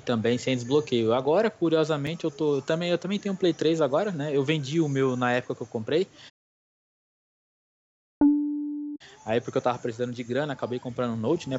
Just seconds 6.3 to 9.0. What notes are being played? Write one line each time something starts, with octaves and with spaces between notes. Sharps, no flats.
D4